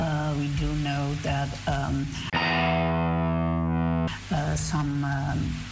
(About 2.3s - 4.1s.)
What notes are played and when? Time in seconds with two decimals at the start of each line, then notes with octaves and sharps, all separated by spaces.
2.34 E2 A#5